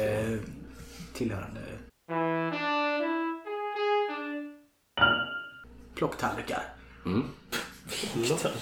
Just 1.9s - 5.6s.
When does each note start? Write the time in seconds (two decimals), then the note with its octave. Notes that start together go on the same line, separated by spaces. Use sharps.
2.09 E3
2.52 D4
3.00 E4
3.45 G#4
3.75 G#4
4.09 D4
4.97 F6 F#7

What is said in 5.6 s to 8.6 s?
plocktallrikar. Mm.